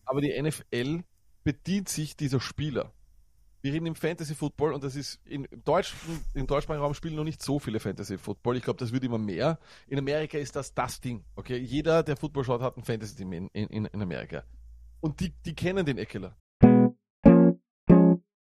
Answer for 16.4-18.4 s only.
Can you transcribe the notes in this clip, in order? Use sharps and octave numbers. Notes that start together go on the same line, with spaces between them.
B2 G#3 B3
F3 A#3 C#4
F3 G#3 C#4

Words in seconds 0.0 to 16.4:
Aber die NFL bedient sich dieser Spieler wir reden im Fantasy Football und das ist in Deutsch, im deutschsprachigen Raum spielen noch nicht so viele Fantasy Football. Ich glaube, das wird immer mehr. In Amerika ist das das Ding. Okay, jeder, der Football schaut, hat ein Fantasy Team in, in, in Amerika. Und die, die kennen den Eckler.